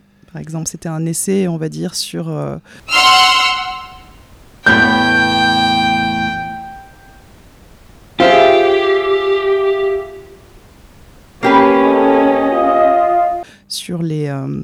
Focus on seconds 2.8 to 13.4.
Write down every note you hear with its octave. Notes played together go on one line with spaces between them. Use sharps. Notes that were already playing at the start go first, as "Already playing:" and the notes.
F#5 C6 E6 F6
E2 A2 B3 G5 G6
F4 G4 G#4 C5 E5 F5
A#3 C#4 G4 B4
A4 D#5
F4